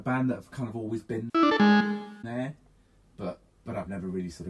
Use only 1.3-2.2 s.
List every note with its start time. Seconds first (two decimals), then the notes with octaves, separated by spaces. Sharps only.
1.35 E4
1.43 D4
1.51 A4
1.60 G#3